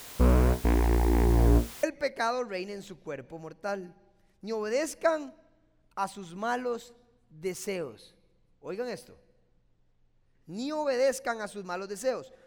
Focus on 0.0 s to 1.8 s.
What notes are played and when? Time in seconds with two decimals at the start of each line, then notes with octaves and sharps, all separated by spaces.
0.19 B1
0.64 A#1